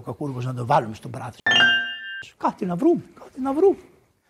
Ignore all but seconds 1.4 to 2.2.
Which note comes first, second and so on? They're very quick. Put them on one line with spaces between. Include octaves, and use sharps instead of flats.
A6 G7 F7 G6